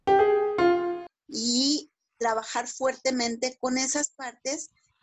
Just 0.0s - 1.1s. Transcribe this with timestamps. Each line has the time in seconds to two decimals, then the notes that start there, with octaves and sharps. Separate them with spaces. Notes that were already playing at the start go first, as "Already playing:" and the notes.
0.07 G4
0.19 G#4
0.58 F4